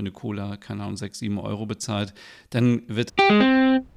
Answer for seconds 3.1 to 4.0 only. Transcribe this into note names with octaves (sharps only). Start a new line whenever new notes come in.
G4
G#3
C4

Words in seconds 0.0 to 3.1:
eine Cola, keine Ahnung, 6, 7 Euro bezahlt, dann wird